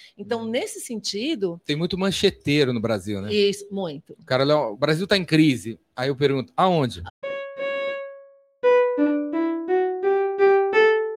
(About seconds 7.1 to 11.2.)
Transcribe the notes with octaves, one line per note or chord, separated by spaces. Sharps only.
C#5
C#5
B4
D4
E4
F#4
G4
G4
A4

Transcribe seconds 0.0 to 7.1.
Então, nesse sentido. Tem muito mancheteiro no Brasil, né? Isso, muito. O cara, o Brasil está em crise. Aí eu pergunto, aonde?